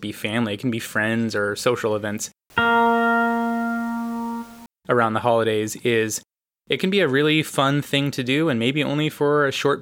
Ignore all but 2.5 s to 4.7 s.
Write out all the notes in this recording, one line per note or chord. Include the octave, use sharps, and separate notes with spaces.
A#3 A#4